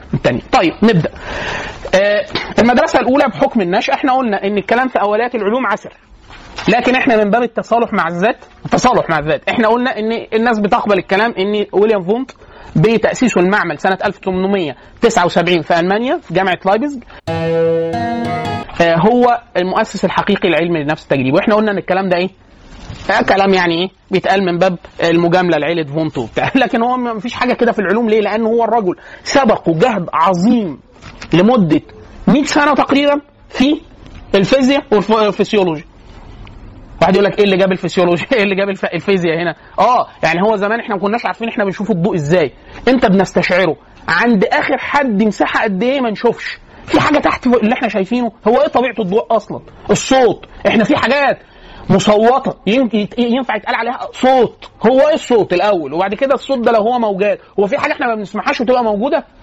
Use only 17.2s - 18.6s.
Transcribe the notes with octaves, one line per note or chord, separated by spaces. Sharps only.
E3
A#3
D#3
G#4